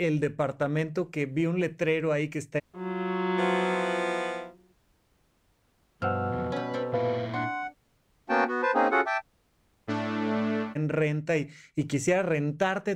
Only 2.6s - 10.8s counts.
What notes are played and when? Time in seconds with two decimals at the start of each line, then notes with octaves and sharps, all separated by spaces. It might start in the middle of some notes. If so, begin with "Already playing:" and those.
2.76 F#3 F4
3.37 F3 B3 E4
6.02 G2 B2 F3 F#5 E6 F6
6.32 B1 F2
6.52 G3 C#4 B4
6.74 C4 A4 A#4
6.94 A#2 E4 B4 F5
7.34 D4 F#5 C6
8.29 A#3 B3 C#4 F#4 G5 A5
8.48 B3 F#4
8.62 B4 C5 A5
8.75 A#3 C4 C#4 D#4 G#4
8.91 C#4 F4 F#4 G#4 A4 F#5
9.06 E5 G5 A5 D6
9.87 A2 A3 D4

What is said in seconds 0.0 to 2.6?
el departamento que vi un letrero ahí que está